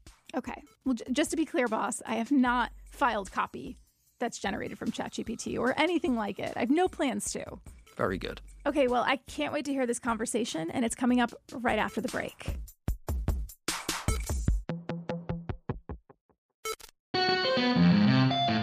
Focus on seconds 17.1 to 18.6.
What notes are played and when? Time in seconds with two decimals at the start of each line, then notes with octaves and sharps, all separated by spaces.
17.15 F#4
17.29 F#4
17.45 C5
17.57 B3
17.76 F2
17.93 G#2
18.07 C3
18.31 F5
18.48 A2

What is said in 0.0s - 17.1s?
Okay. Well, j- just to be clear, boss, I have not filed copy that's generated from ChatGPT or anything like it. I have no plans to. Very good. Okay, well, I can't wait to hear this conversation, and it's coming up right after the break.